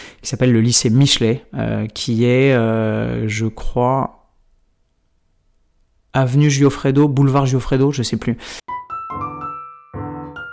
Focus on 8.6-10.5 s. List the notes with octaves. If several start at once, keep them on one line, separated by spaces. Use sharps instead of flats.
B5
E6
E2 D3 C6
D6
E6
E2 D3
F6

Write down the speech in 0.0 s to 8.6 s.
qui s'appelle le lycée Michelet, euh, qui est, euh, je crois, avenue Giofredo, boulevard Giofredo, je sais plus,